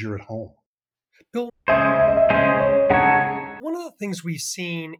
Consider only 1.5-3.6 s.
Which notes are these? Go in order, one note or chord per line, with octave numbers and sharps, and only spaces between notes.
C#3 G#3 C#4 G#4 C5 E5
E5
D#5
E5
C#3 G#3 C#4 G#4 C5 D#5
C#5
C#3 G#3 D#4 A4 C#5 F#5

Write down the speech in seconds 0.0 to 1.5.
you're at home. Bill,